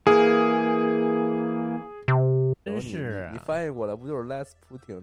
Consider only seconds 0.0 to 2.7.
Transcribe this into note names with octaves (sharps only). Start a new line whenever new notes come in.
E3 A#3 G#4
C3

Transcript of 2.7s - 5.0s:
真是你翻译过来不就是莱斯普廷？